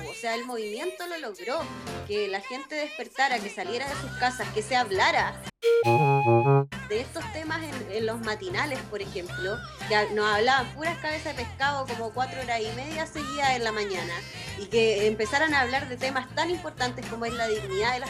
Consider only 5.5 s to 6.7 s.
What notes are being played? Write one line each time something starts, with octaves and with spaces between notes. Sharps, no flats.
A#4
A#2 G#5
D#3
C#3
A#2
C#3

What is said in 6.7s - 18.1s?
de estos temas en, los matinales, por ejemplo, que nos hablaban puras cabezas de pescado como cuatro horas y media seguidas en la mañana. Y que empezaran a hablar de temas tan importantes como es la dignidad de las